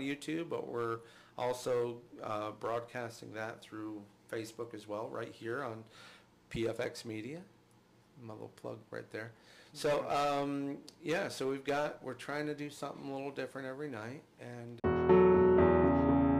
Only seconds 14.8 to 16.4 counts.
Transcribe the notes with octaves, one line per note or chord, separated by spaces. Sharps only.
E1 F#4
F#3 A4
E1
E2
C#3
C#3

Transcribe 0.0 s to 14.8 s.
YouTube, but we're also uh, broadcasting that through Facebook as well, right here on PFX Media. My little plug right there. So um, yeah, so we've got we're trying to do something a little different every night, and